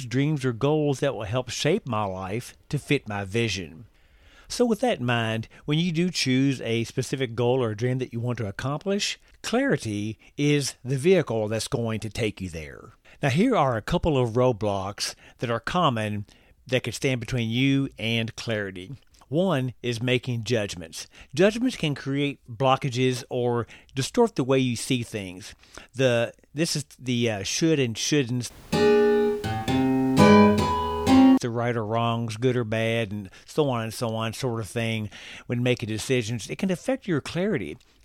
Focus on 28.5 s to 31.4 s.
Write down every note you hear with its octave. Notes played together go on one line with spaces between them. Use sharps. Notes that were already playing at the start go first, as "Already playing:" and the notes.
A#3 D4 G#4
A2
C3
G2 G#3 D#4 B4 D5 G#5
D#2 G#4 B4
C4 C#4 F4 A#4